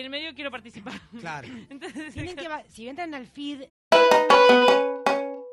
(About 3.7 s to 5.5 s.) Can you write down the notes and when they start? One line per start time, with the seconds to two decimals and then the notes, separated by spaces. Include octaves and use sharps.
3.92 E4 B4
4.11 D#4
4.30 C#4 B4
4.49 B3
4.68 C#4
5.06 C#4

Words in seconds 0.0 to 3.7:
en el medio quiero participar. Claro. Entonces, Tienen que si entran al feed,